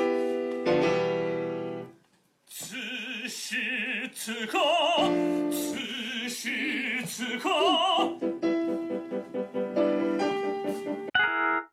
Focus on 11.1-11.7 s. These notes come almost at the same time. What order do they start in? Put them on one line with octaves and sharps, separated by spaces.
F#5 G#4 A#4 E4